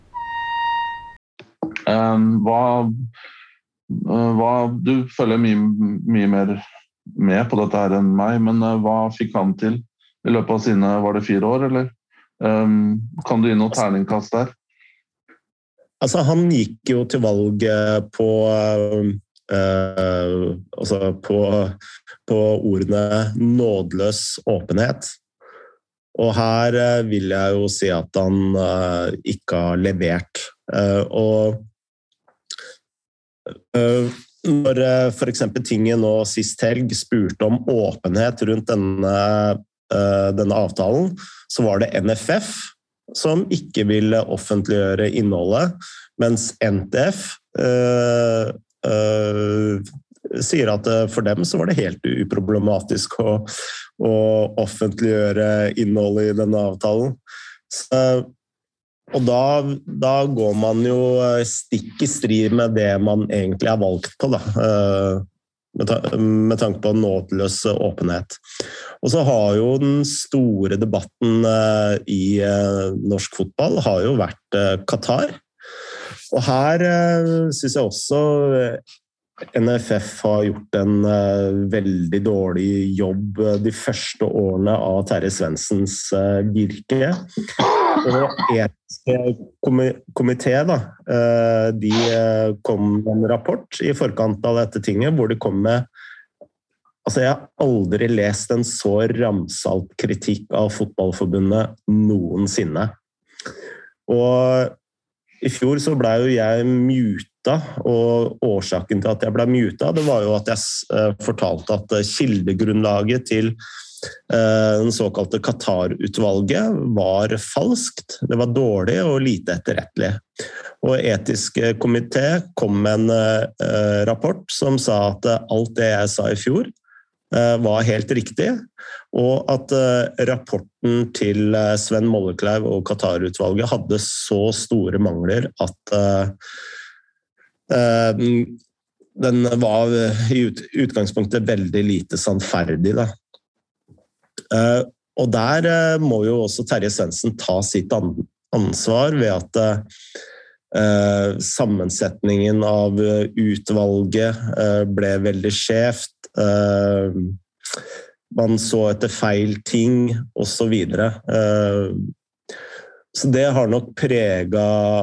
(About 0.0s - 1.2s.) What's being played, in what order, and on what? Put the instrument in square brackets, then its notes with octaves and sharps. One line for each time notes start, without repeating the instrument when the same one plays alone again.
[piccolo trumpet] A#5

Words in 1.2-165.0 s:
Um, Hva, eh, hva Du følger mye, mye mer med på dette her enn meg, men hva fikk han til i løpet av sine var det fire år, eller? Um, Kan du gi noe terningkast der? Altså, han gikk jo til valg på eh, altså på, på ordene 'nådeløs åpenhet'. Og her eh, vil jeg jo si at han eh, ikke har levert. Og når uh, f.eks. tinget nå sist helg spurte om åpenhet rundt denne, denne avtalen, så var det NFF som ikke ville offentliggjøre innholdet, mens NTF eh, sier at eh, for dem så var det helt uproblematisk å, å offentliggjøre innholdet i denne avtalen. Så, og da, da, går man jo eh, stikk i strid med det man egentlig er valgt på, da. Med, med tanke på nådeløs åpenhet. Og så har jo den store debatten i norsk fotball har jo vært Qatar. Og her syns jeg også NFF har gjort en uh, veldig dårlig jobb de første årene av Terje Svendsens virke. Og etisk komité da, de kom med en rapport i forkant av dette tinget hvor de kom med Altså, jeg har aldri lest en så ramsalt kritikk av Fotballforbundet noensinne. Og i fjor så blei jo jeg muta, og årsaken til at jeg ble muta, det var jo at jeg fortalte at kildegrunnlaget til den såkalte Qatar-utvalget var falskt. Det var dårlig og lite etterrettelig. Og Etisk komité kom med en rapport som sa at alt det jeg sa i fjor, var helt riktig, og at rapporten til Sven Mollekleiv og Qatar-utvalget hadde så store mangler at den var i utgangspunktet veldig lite sannferdig. Og der må jo også Terje Svendsen ta sitt ansvar ved at sammensetningen av utvalget ble veldig skjevt. Man så etter feil ting, osv. så det har nok prega